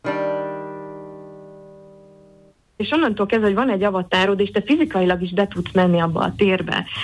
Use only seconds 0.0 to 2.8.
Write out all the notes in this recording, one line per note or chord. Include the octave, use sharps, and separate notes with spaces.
D#3 G3 D4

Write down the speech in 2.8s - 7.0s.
És onnantól kezdve, hogy van egy avatárod, és te fizikailag is be tudsz menni abba a térbe,